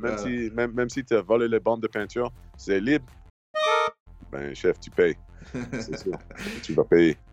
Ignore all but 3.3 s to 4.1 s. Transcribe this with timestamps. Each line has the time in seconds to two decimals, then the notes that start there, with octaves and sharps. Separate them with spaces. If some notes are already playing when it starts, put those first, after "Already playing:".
3.55 D#5
3.59 D#6
3.63 D6
3.67 A4
3.70 A#4